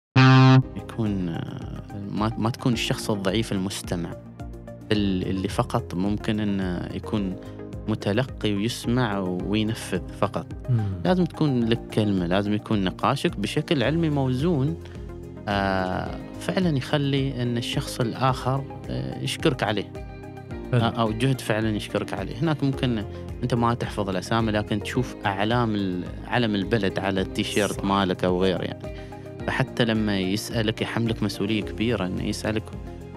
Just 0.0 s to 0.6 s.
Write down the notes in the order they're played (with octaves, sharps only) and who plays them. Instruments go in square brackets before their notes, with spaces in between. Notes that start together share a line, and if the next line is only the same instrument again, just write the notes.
[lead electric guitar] C3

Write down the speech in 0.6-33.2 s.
يكون ما, ما تكون الشخص الضعيف المستمع. اللي فقط ممكن انه يكون متلقي ويسمع وينفذ فقط. مم. لازم تكون لك كلمة لازم يكون نقاشك بشكل علمي موزون آه فعلا يخلي أن الشخص الآخر آه يشكرك عليه. آه أو جهد فعلا يشكرك عليه. هناك ممكن أنت ما تحفظ الأسامي لكن تشوف أعلام علم البلد على التيشيرت مالك أو غير يعني. فحتى لما يسألك يحملك مسؤولية كبيرة أنه يسألك